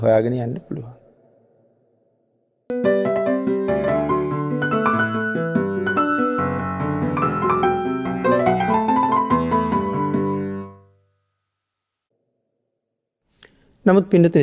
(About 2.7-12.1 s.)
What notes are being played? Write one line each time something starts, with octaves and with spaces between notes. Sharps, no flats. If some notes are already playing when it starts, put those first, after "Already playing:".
Already playing: B3
G3 D5
G3 E5
E5
C4 D5
G3
D2 D5
D5
D3 E5
F#3 C6
D3
B3
F#6
A3 E6
D6
A2
F#6
A3
E3
G2
F#3
F#6
D4 E6
B3
F#1
F#1
D3
E2
D6
E1 E6
F#3 C6
D6
F#3 G5
C3
B1
B2 C5
D5
E5
B1 F#5
G5
A3 B5
A5
C4 A5
B5
A5
A3 C6
B5
E2 C6
A3 B5
G2 B5
D3
G2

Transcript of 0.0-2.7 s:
හොයාගෙන යන්න පුළුවන්.